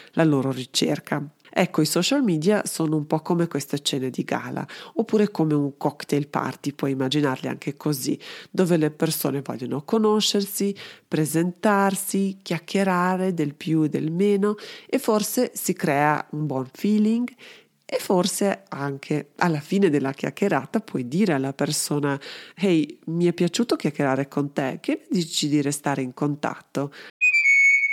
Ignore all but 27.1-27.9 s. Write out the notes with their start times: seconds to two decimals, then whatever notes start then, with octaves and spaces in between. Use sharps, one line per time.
27.22 D#7
27.33 D7
27.44 C#7